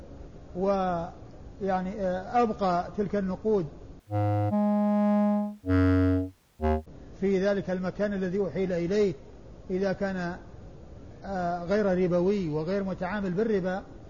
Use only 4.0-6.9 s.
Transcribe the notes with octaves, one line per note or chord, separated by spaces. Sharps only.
G#2
G#3
F#2
D#2